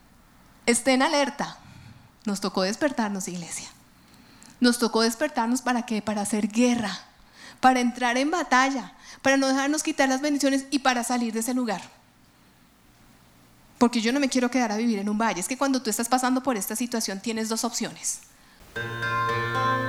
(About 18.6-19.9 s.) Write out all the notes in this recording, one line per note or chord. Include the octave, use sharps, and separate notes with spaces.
A#2 G6
F4 G6
A#2 A6
C4